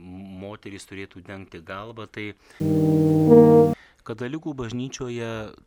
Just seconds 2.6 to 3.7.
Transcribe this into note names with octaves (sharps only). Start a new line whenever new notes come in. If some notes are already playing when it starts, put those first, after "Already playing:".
Already playing: G2 D#3
A#3